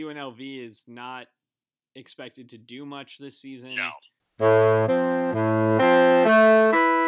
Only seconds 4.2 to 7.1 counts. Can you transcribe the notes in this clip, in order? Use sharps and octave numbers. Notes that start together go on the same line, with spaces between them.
A2
F3 C4
A2
F3 C4
A3
E4 B4